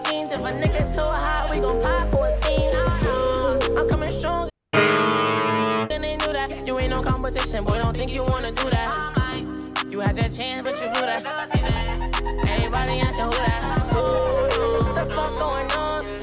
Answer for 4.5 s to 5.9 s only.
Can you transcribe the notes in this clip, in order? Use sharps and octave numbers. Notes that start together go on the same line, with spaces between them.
A2 D#3 G#3